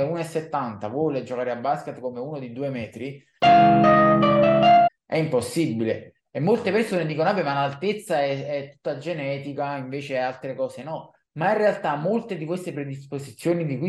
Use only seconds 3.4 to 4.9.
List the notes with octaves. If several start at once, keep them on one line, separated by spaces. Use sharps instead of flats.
C#2 C#3 E3 F5
D#5
D5
E5
F5